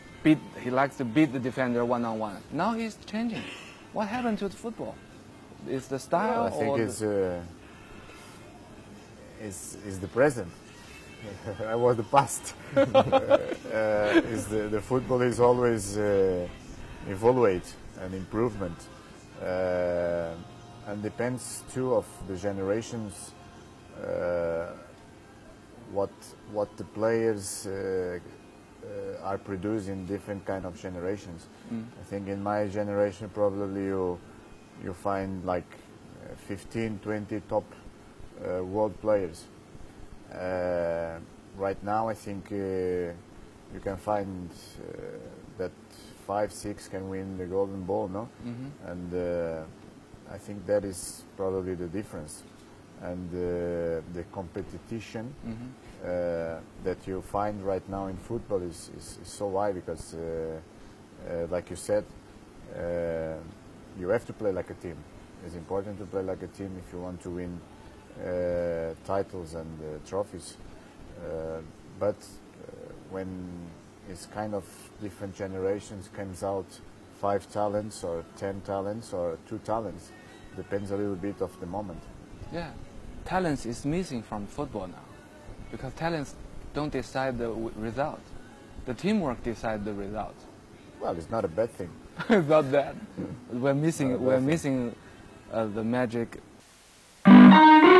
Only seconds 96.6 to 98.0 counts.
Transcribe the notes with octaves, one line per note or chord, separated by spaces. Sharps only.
G3 B3
D#4 A#5
F4 F#4